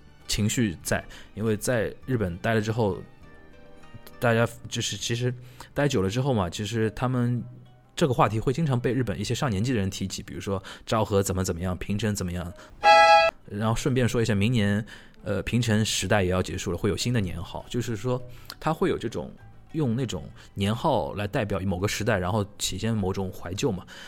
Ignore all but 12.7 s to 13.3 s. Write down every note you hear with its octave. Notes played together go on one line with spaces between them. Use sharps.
E5 G#5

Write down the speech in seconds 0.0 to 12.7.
情绪在，因为在日本待了之后，大家就是其实待久了之后嘛，其实他们这个话题会经常被日本一些上年纪的人提起，比如说昭和怎么怎么样，平成怎么样，